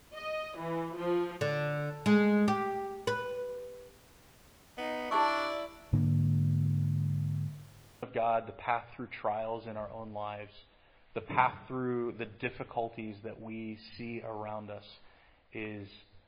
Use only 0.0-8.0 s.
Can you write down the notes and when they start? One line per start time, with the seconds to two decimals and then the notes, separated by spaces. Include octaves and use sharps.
0.14 D#5
0.59 E3
0.99 F3
1.41 D3
2.06 G#3
2.48 G4
3.07 B4
4.78 B3 D#4
5.11 D4 E4 G4 D5 A5 C#6
5.93 G#2 D3 A#3 D4